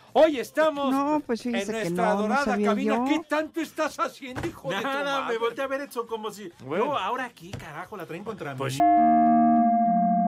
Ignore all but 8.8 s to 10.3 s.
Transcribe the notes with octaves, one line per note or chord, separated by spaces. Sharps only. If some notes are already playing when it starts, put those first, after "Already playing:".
Already playing: D#4 F5
A#3
A#3
A3
F#3